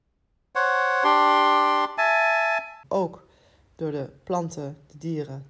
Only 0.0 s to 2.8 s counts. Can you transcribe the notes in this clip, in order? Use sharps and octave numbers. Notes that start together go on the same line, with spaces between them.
C5 C#5 F#5
D4 G4 C6
E5 G#5 A5